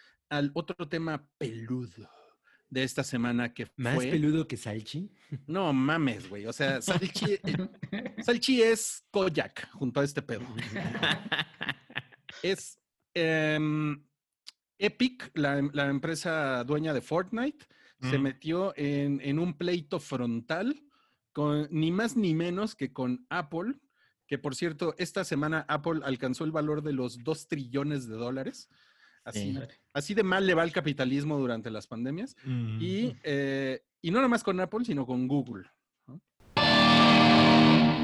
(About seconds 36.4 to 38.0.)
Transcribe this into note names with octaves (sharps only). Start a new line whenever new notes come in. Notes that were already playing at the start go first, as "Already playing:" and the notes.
D#2 D5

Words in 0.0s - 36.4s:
al otro tema peludo de esta semana que Más fue... peludo que Salchi. No mames, güey. O sea, Salchi, eh, Salchi es Kojak junto a este pedo. Es em, Epic, la, la empresa dueña de Fortnite, se Mm. metió en, en un pleito frontal con ni más ni menos que con Apple, que por cierto, esta semana Apple alcanzó el valor de los 2 trillones de dólares. Así, Sí. así de mal le va el capitalismo durante las pandemias. Y, eh, y no nada más con Apple, sino con Google.